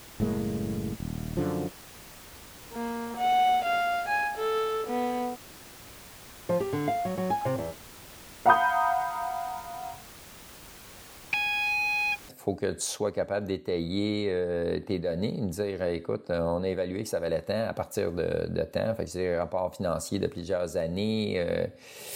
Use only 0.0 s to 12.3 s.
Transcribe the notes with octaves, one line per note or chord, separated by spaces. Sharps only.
F#1 A2 G#3 A#3
D#1
F#2 D3 F3
A#3
F#5
F5
G#5
A4
B3
F3
G4
D3
F5
F#3
F#3
G#5
C3
E2
F5 F#5 A#5 B5 D#6 G6
G#5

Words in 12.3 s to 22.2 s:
Il faut que tu sois capable d'étayer euh, tes données, dire, écoute, on a évalué que ça valait tant à partir de, de temps. Fait que c'est un rapport financier de plusieurs années.